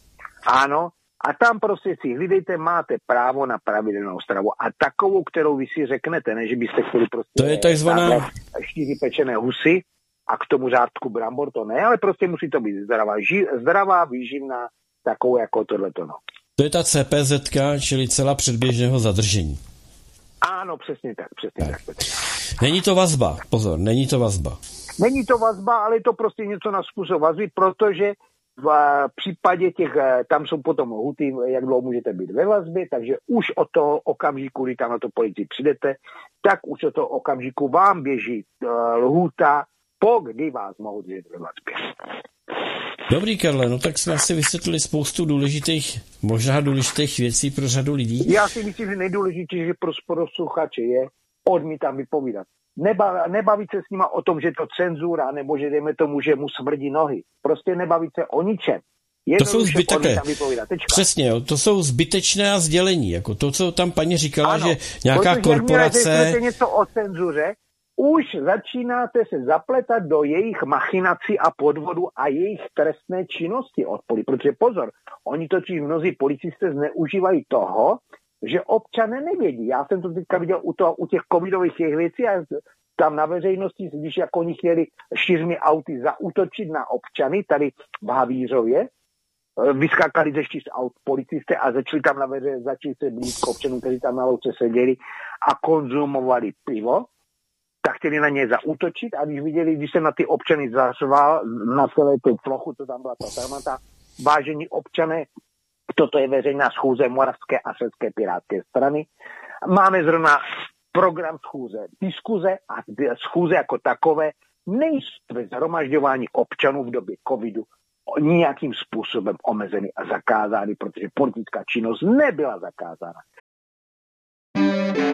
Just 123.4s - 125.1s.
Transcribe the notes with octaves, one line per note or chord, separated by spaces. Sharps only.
G3 D4
C#5
C#4 A4 C6